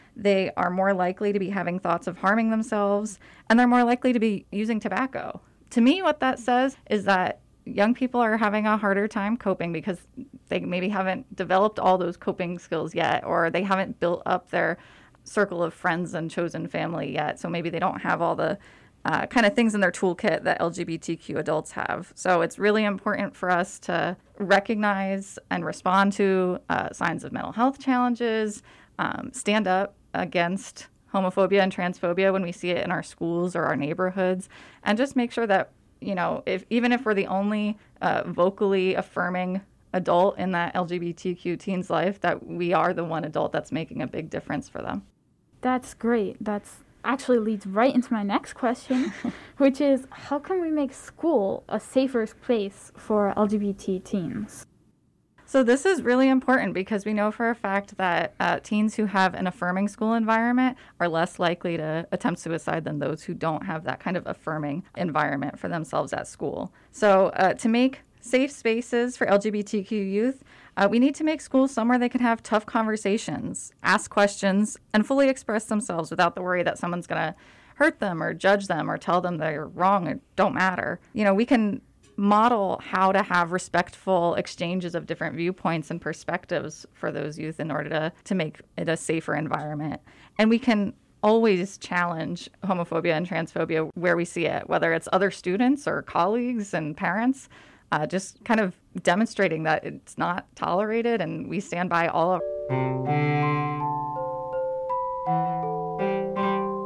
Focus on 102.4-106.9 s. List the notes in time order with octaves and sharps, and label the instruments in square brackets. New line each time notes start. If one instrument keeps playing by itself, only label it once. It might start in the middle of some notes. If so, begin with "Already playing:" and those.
Already playing: [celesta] F#4 A4 D5
[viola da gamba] C3 [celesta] F#4
[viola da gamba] D3 [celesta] F#5
[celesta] C6
A5
C5
C5
B5
[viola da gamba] E3 [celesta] F#5
[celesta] A4
[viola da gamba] G3 [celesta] C5
[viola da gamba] G3 [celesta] C6